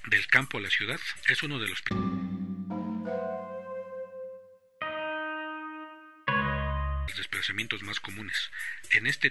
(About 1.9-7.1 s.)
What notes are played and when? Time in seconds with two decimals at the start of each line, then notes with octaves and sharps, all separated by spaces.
1.91 G2 F#3 C4 F#4 D6
2.70 F3 A3 D#4
3.05 B4 C5 E5 F#5
4.82 D#4 D#5
6.28 C#2 B4 C#5 C6
6.42 D#5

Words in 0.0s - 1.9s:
del campo a la ciudad, es uno de los